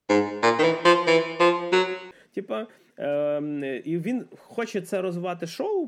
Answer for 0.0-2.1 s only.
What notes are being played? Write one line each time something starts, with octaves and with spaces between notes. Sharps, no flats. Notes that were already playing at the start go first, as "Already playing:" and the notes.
G#2
A#2
D#3
E3
F3
E3
F3
F#3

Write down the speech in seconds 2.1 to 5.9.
Типа, е, і він хоче це розвивати шоу.